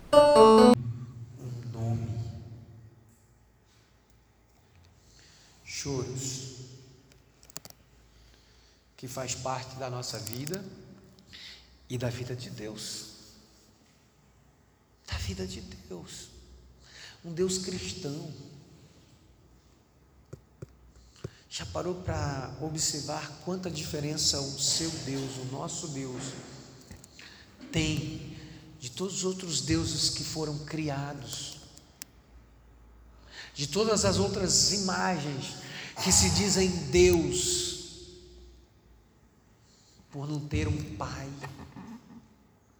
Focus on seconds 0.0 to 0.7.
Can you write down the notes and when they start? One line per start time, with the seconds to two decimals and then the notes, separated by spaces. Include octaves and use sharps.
0.13 D4
0.36 A3
0.58 B3